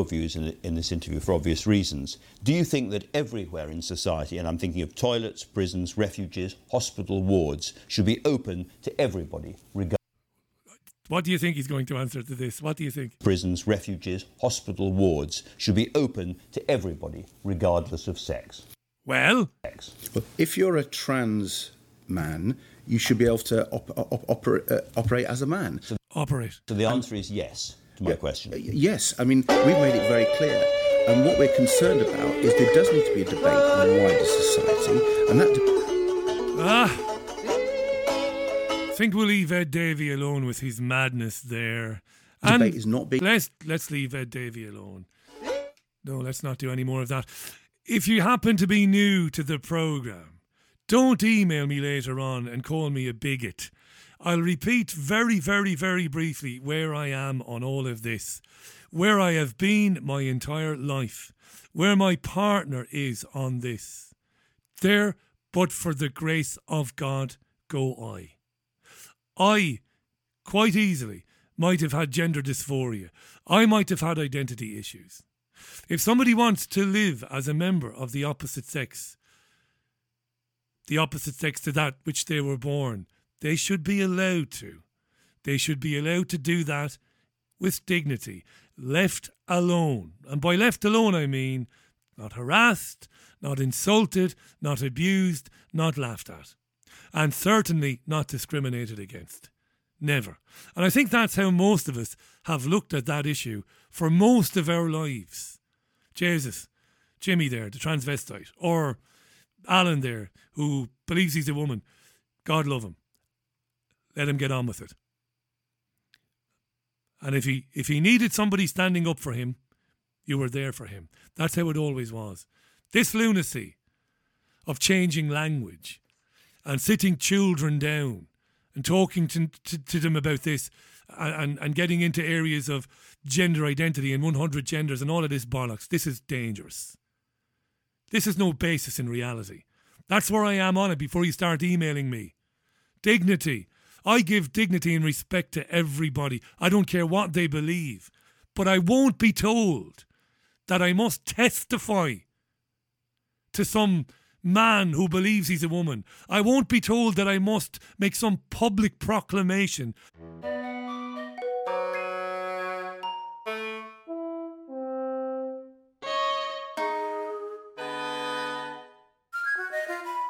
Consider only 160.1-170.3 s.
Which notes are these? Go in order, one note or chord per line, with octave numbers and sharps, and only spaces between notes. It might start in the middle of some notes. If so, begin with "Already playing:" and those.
E2
B3 D5
F#5
D6
D#5
B4 F#5
F#3 C5 A#5 D6
G#6 C7 D#7
A#5
A3
E4
C4
C#5 D#5
D#4 G#4 C#6
D3 B3 G#4 B4 D#5 A5
F6
G#6
F#4
D#5
F4
B5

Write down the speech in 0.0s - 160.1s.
views in, in this interview for obvious reasons. Do you think that everywhere in society, and I'm thinking of toilets, prisons, refuges, hospital wards, should be open to everybody, regardless? What do you think he's going to answer to this? What do you think? prisons, refuges, hospital wards should be open to everybody, regardless of sex. Well, Well, if you're a trans man, you should be able to op- op- operate, uh, operate as a man. Operate. So the answer is yes to my question. Yes, I mean, we've made it very clear. And what we're concerned about is there does need to be a debate in the wider society, and that de- Ah. think we'll leave Ed Davey alone with his madness there. And Debate is not being- Let's let's leave Ed Davey alone. No, let's not do any more of that. If you happen to be new to the program, don't email me later on and call me a bigot. I'll repeat very, very, very briefly where I am on all of this, where I have been my entire life, where my partner is on this. They're but for the grace of God go I. I, quite easily, might have had gender dysphoria. I might have had identity issues. If somebody wants to live as a member of the opposite sex, the opposite sex to that which they were born, they should be allowed to. They should be allowed to do that with dignity, left alone. And by left alone, I mean not harassed, not insulted, not abused, not laughed at, and certainly not discriminated against. Never. And I think that's how most of us have looked at that issue for most of our lives. Jesus, Jimmy there, the transvestite, or Alan there, who believes he's a woman. God love him. Let him get on with it. And if he if he needed somebody standing up for him, you were there for him. That's how it always was. This lunacy of changing language and sitting children down and talking to, to, to them about this and, and getting into areas of gender identity and 100 genders and all of this bollocks, this is dangerous. This is no basis in reality. That's where I am on it before you start emailing me. Dignity. I give dignity and respect to everybody. I don't care what they believe. But I won't be told that I must testify to some man who believes he's a woman. I won't be told that I must make some public proclamation